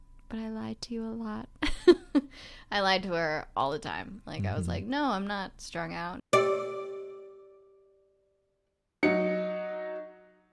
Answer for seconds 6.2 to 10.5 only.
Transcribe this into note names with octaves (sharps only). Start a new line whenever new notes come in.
G4 D5 G5 E6
F#3 D#4 C#7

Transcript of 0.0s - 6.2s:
but I lied to you a lot. I lied to her all the time. Like I was like, no, I'm not strung out.